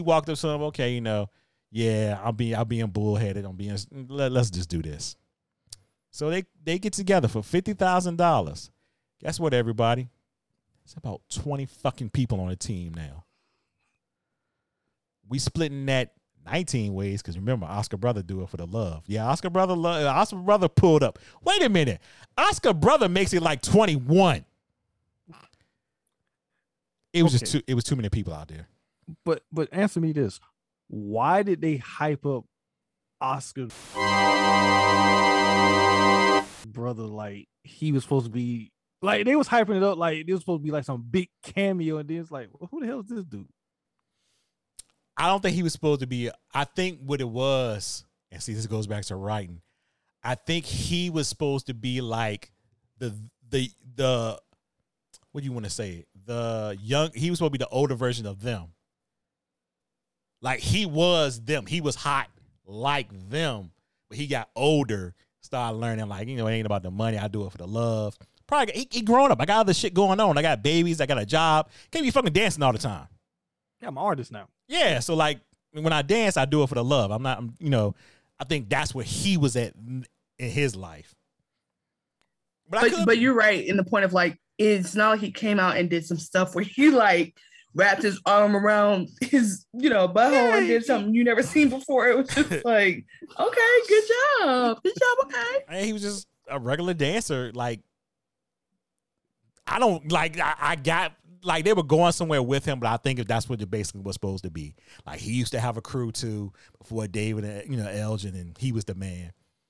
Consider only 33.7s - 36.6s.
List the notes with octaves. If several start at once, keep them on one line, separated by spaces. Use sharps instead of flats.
G2 D#4 G4 C5 B5 C6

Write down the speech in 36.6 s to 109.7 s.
brother like he was supposed to be? Like they was hyping it up like it was supposed to be like some big cameo, and then it's like, well, who the hell is this dude? I don't think he was supposed to be. I think what it was, and see, this goes back to writing. I think he was supposed to be like the the the what do you want to say? The young. He was supposed to be the older version of them. Like he was them. He was hot like them, but he got older. Started learning like you know it ain't about the money. I do it for the love. Probably he, he grown up. I got other shit going on. I got babies. I got a job. Can't be fucking dancing all the time. Yeah, I'm an artist now. Yeah, so like when I dance, I do it for the love. I'm not, I'm, you know, I think that's where he was at in his life. But, But but you're right in the point of like it's not like he came out and did some stuff where he like wrapped his arm around his you know butthole and did something you never seen before. It was just like okay, good job, good job, okay. And he was just a regular dancer. Like I don't like. I, I got like they were going somewhere with him, but I think if that's what it basically was supposed to be. Like he used to have a crew too before David, and, you know, Elgin, and he was the man.